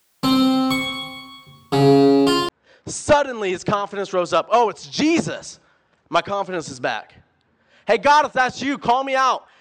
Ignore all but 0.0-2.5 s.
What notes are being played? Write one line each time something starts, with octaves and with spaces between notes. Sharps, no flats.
C4
C#6
C#3
F4